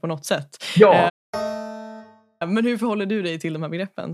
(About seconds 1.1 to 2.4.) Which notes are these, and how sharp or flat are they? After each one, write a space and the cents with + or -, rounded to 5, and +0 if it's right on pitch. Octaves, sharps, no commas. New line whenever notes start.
A3 +0 D#5 +0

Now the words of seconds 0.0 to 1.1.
på något sätt. ja.